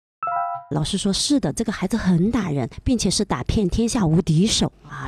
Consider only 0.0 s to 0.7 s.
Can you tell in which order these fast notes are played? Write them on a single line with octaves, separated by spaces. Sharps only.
E6 F5 B5 G5